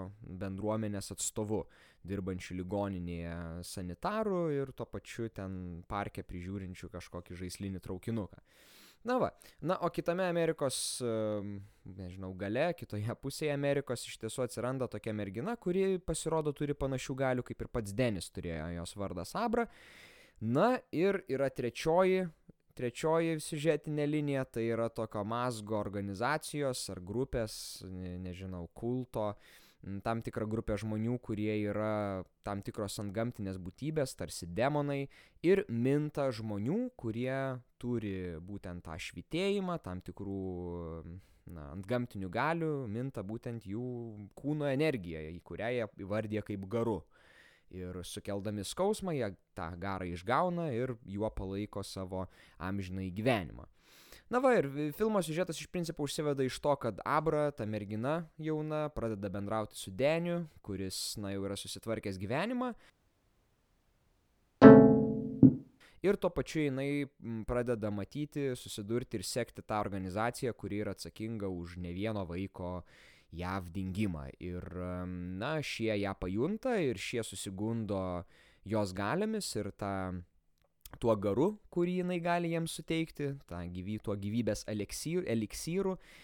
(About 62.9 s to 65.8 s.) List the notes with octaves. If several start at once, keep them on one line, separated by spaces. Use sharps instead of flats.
G#1 D2 C3 A3 C#4 G#4